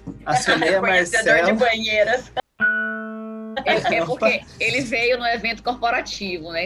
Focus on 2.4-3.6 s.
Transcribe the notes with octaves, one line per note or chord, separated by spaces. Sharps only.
A3 F#6